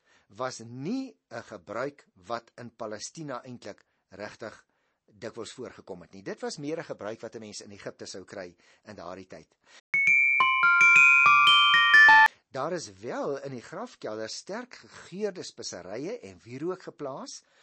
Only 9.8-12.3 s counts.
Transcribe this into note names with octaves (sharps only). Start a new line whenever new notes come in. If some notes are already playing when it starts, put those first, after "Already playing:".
C#7
D7
C6
F6
D7
D#7
D6
G7
A#6
A6
A5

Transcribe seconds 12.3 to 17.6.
Daar is wel in die grafkelder sterk gegeurde speserye en wierook geplaas